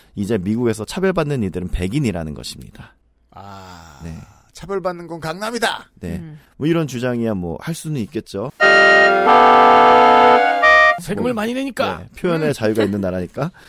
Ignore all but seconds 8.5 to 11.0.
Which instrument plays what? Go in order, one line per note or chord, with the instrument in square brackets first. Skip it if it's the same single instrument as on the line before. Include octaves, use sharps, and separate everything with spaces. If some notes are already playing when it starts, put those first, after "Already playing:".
[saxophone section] F2 G3 F5 [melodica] D#5 [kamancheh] F6
[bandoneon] B3 A4 [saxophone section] C#4 D#4 B4 [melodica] G4 [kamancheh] F5
[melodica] F#5
D#5 D6